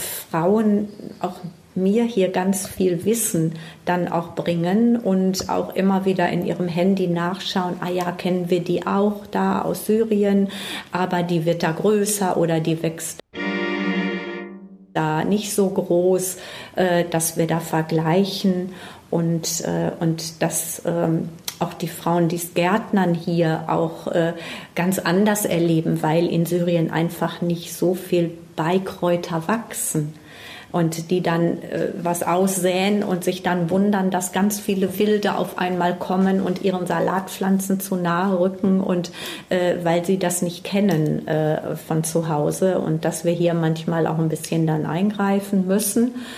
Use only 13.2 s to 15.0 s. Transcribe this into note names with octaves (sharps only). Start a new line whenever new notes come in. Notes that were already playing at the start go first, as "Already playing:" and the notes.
F#3 G3 D4 F4 A#4